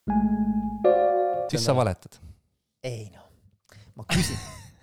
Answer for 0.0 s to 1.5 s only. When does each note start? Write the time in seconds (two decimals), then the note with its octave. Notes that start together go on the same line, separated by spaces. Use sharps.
0.07 G#1 G#3 A3 G#5
0.84 F#4 C5 D5 F5